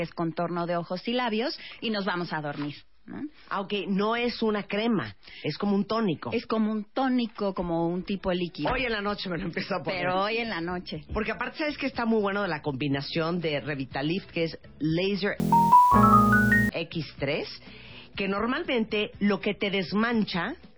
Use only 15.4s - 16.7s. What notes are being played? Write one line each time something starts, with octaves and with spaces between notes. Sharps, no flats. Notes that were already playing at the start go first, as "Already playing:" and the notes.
Already playing: E1 E2 B2 G#3
A#5
B5
B1 A#2 G#3 C#6
E6
D#6
F#6
A#6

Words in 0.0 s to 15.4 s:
es contorno de ojos y labios, y nos vamos a dormir. ¿no? Aunque no es una crema, es como un tónico. Es como un tónico, como un tipo líquido. Hoy en la noche me lo empiezo a poner. pero hoy en la noche. Porque aparte sabes que está muy bueno de la combinación de Revitalift que es Laser